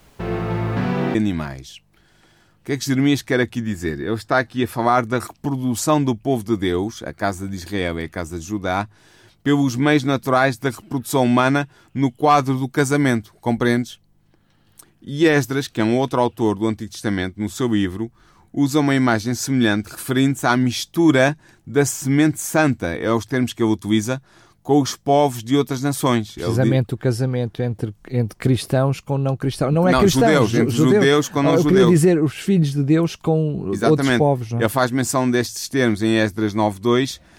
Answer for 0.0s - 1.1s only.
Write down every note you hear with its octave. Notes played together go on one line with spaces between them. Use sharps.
A1 A2 F3 A3
A1 A2 F3 A3
C#3 F#3 B3 E4 G4